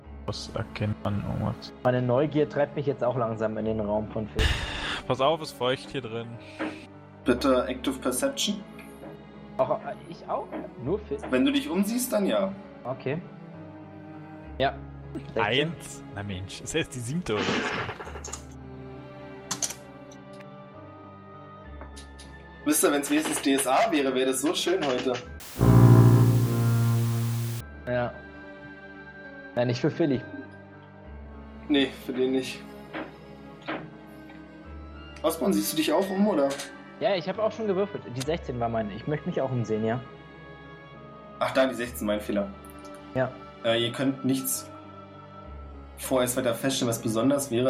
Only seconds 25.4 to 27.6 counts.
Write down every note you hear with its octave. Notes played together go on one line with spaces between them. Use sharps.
A#1 C3
A#2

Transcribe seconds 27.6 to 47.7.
Ja. Nein, nicht für Philly. Nee, für den nicht. Osborn, siehst du dich auch um, oder? Ja, ich habe auch schon gewürfelt. Die 16 war meine. Ich möchte mich auch umsehen, ja. Ach, da, die 16, mein Fehler. Ja. Äh, ihr könnt nichts vorerst weiter feststellen, was besonders wäre.